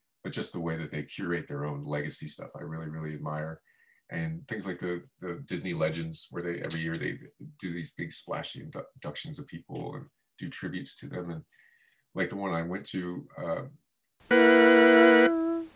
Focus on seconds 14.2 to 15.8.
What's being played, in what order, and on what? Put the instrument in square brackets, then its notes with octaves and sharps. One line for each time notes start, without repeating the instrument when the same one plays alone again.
[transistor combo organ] A#3 B4 F#5 [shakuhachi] E4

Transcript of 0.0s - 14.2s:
but just the way that they curate their own legacy stuff, I really really admire and things like the, the Disney Legends, where they every year they do these big splashy inductions of people and do tributes to them. And like the one I went to uh,